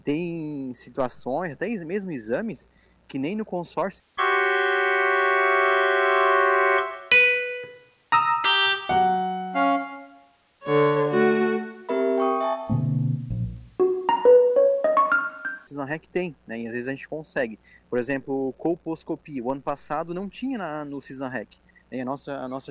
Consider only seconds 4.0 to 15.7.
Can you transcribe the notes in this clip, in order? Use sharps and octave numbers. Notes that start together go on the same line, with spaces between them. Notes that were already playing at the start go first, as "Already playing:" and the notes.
F#4 G4 C#5 E5 C6 C#6
B4
A#5 D#6 E6
G4
F#3 F#5
C#4 F5
D3 C#5
A3 F#4
C4 G4 A#4 E5 B5
G5 C#6 D#6
E5 G#5 A5
B2 D3 A#3 C4
A#1
F#4
A#5
B4
C#5
D#5
C#6
F6
G6